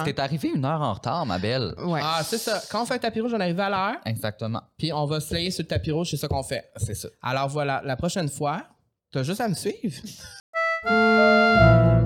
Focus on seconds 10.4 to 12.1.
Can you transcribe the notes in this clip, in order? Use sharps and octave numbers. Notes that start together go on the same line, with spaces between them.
E5
A3 F5
D#5
A#1 E3 E5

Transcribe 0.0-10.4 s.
que t'es arrivé une heure en retard, ma belle. Ouais. Ah, c'est ça. Quand on fait un tapis rouge, on arrive à l'heure, Exactement. puis on va slayer sur le tapis rouge, c'est ça qu'on fait. C'est ça. Alors voilà, la prochaine fois, t'as juste à me suivre.